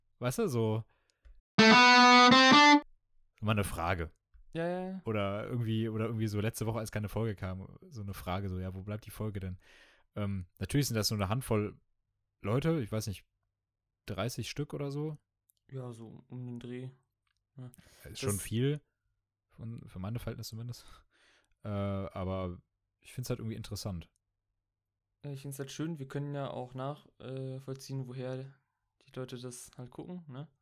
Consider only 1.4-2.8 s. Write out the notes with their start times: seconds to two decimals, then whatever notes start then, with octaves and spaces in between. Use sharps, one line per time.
1.59 A3
1.71 B3
2.32 C4
2.52 D4